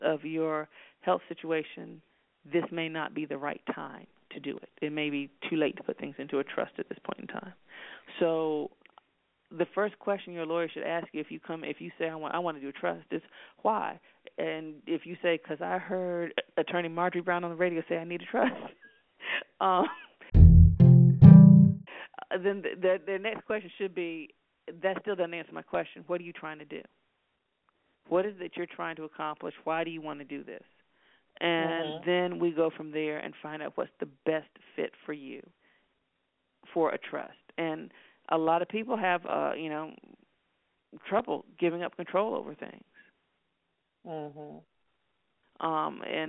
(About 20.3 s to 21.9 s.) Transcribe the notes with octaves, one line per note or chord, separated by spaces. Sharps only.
F1 B1 E2
C3 F3
A2 C#3 E3 G3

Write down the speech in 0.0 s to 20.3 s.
of your health situation, this may not be the right time to do it. It may be too late to put things into a trust at this point in time. So the first question your lawyer should ask you if you come if you say I want I want to do a trust is why? And if you say because I heard attorney Marjorie Brown on the radio say I need a trust um